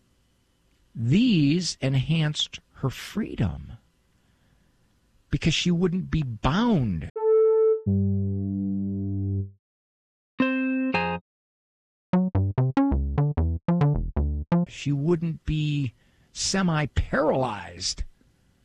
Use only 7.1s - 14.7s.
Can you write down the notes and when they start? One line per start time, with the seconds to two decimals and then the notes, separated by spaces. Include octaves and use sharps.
7.16 A4
7.86 G2
10.40 C4 C5
10.94 F2 G#4 C5 G#5 A#5
12.13 F#3
12.35 G2
12.58 C3
12.77 C#4
12.91 C#2
13.18 D3
13.37 E2
13.68 F3
13.81 D3
13.95 E1
14.16 D2
14.52 F3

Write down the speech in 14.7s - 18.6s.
She wouldn't be semi paralyzed